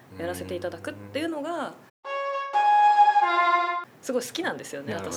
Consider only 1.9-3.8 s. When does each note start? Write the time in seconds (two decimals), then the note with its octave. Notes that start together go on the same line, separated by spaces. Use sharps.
2.06 C#5
2.53 G#5
3.24 F4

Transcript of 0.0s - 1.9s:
やらせていただくっていうのが